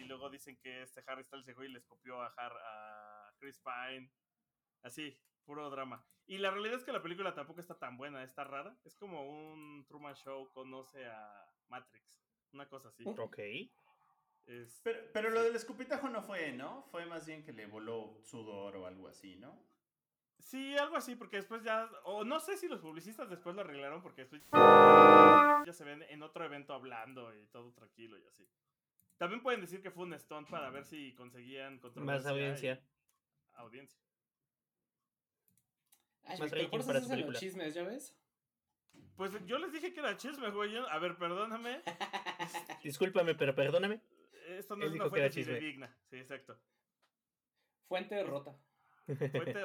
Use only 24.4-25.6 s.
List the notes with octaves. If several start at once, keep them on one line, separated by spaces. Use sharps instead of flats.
G#2 B2 D#3 D4 D#6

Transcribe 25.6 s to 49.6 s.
ya se ven en otro evento hablando y todo tranquilo y así. También pueden decir que fue un stunt para ver si conseguían Más audiencia. Audiencia. Ay, Más rating para película. chismes, ¿ya ves? Pues yo les dije que era chisme, güey. A ver, perdóname. Discúlpame, pero perdóname. Esto no es una fuente digna. Sí, exacto. Fuente rota. Fuente